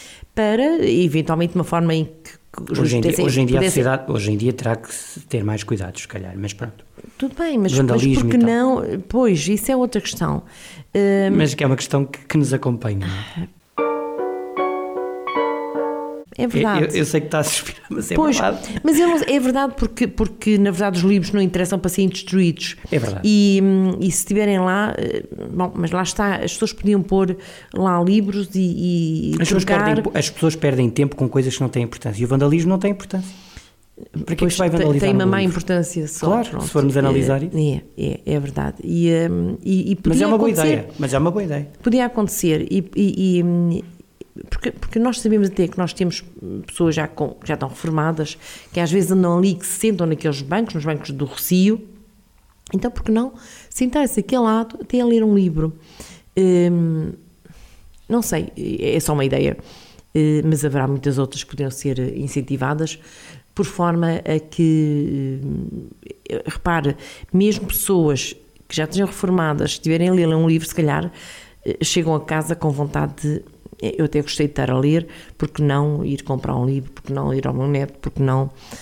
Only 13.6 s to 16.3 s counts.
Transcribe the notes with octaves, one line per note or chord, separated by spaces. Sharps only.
D4 A#4 C#5 D6
F#4 B4
D4 F#4 C#5 C#6
F#4 B4
C#6
D4 A#4 C#5 B5
D4 A#4 C#5